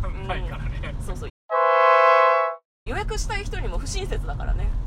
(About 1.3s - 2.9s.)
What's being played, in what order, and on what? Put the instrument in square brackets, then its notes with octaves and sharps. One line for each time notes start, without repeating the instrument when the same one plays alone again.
[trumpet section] B4 C5 E5 G#5 C6 C#6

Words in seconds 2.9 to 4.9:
予約したい人にも不親切だからね。